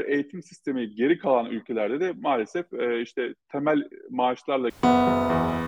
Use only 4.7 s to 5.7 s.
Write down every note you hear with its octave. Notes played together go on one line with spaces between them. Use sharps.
F#1 B3
F#1
E2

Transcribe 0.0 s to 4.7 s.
eğitim sistemi geri kalan ülkelerde de maalesef e, işte temel maaşlarla